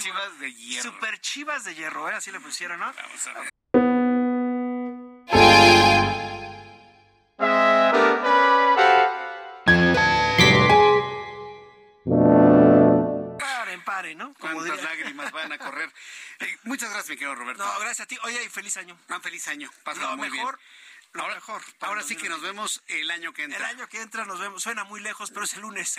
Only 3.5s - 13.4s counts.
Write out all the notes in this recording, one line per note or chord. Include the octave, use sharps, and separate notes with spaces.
B3
G1 G#3 F4 A4 G5 G#5
G#3 C4 E5
A3 B3 D4 G4 A#4
C#4 B4 D5 B5
F#4 G4 A4 C5 F5 F#5
F2 F3 G#6
D2 B4 A5
F1 F#3 G3 C6 D6 B6
G#4 G#5
F2 B2 A3 D4